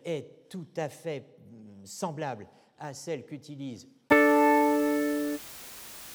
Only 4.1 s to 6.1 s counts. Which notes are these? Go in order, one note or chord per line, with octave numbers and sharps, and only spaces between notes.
D4 A4